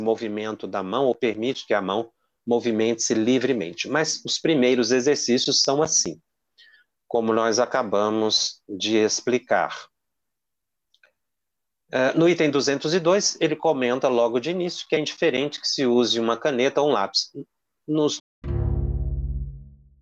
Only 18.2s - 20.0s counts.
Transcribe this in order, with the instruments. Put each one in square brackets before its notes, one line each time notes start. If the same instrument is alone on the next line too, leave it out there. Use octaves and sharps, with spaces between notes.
[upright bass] G#1 C#2